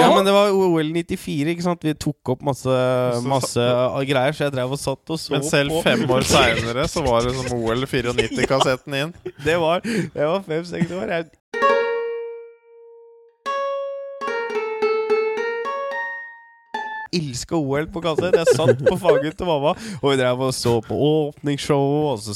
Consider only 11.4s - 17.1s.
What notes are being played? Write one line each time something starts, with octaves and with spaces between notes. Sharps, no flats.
A#4
C#5
A#4
C#5
C#5
A#4
A#4
A4
A4
A4
A#4
C#5
A#5
A5